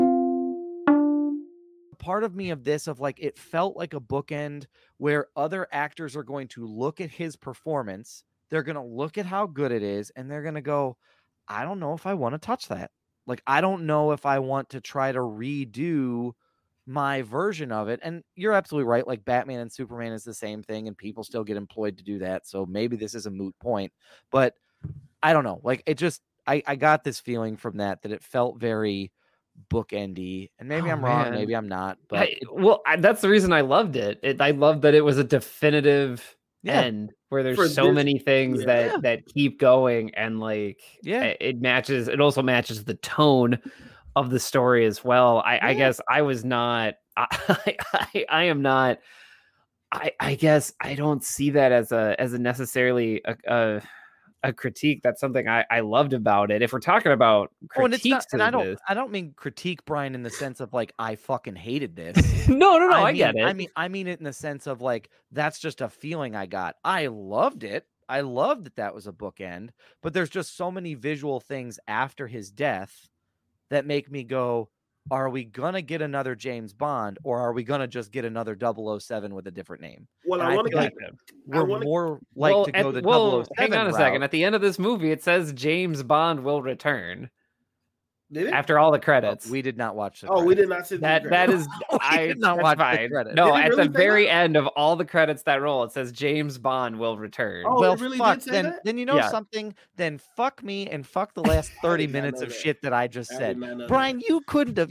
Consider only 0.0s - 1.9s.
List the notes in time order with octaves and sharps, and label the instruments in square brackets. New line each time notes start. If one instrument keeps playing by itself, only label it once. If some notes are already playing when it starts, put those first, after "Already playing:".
Already playing: [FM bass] C4 [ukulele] F4
[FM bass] D4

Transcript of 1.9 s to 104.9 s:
part of me of this of like it felt like a bookend where other actors are going to look at his performance they're going to look at how good it is and they're going to go i don't know if i want to touch that like i don't know if i want to try to redo my version of it and you're absolutely right like batman and superman is the same thing and people still get employed to do that so maybe this is a moot point but i don't know like it just i i got this feeling from that that it felt very bookendy and maybe Oh, i'm wrong man. maybe i'm not but I, well, I, that's the reason I loved it. it. I loved that it was a definitive Yeah. end where there's For so this- many things yeah. that that keep going and like Yeah. it, it matches. It also matches the tone of the story as well. I, I guess I was not. I, I, I am not. I, I guess I don't see that as a as a necessarily a, a, a critique. That's something I, I loved about it. If we're talking about oh, and it's not critiques and i don't this- i don't mean critique brian in the sense of like i fucking hated this no, no, no. I, mean, get it. I mean, I mean it in the sense of like that's just a feeling I got. I loved it. I loved that that was a bookend, but there's just so many visual things after his death that make me go, are we gonna get another James Bond or are we gonna just get another 007 with a different name? Well, And I I want to like I We're wanna- more like Well, to at- go the well, 007 hang on a second. At the end of this movie, it says James Bond will return Did it? after all the Oh, credits. we did not watch the oh, we did not see that the that is I did not that's watch the fine. credits. No, at really the very that? end of all the credits that roll, it says James Bond will return. Oh, well, it really fuck. did say then, that? then you know Yeah. something. Then fuck me and fuck the last thirty minutes of that. shit that I just I said. not that. Brian, you couldn't have.